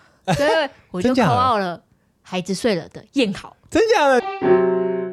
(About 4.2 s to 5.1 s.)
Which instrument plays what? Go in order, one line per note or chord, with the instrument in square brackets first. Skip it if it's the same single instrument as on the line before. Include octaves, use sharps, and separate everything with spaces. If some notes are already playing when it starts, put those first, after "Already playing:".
Already playing: [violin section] G4
[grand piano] C3 F#3 C4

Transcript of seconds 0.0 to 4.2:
所以我就扣真假的 out 了。孩子睡了的燕好，真假的？